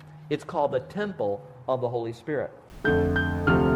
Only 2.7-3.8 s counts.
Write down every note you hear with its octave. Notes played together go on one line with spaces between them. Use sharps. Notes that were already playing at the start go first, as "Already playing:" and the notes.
F2 D3 A3 G6
G6
D2 C3 F3 A3 F6